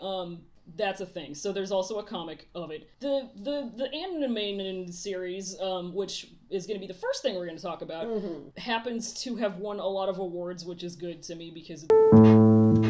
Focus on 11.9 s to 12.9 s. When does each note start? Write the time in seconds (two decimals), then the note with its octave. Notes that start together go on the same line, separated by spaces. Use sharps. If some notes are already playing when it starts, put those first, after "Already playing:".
Already playing: A4
12.12 A2
12.72 A2